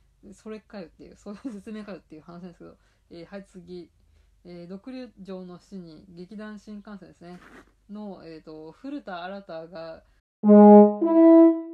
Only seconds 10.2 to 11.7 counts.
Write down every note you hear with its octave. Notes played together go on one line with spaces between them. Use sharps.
G#3
E4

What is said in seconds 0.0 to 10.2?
それかよっていうそういう説明かよっていう話なんですけど、えーはい次、えー、独竜城の死に劇団新幹線ですね。の、えー、と古田新太が、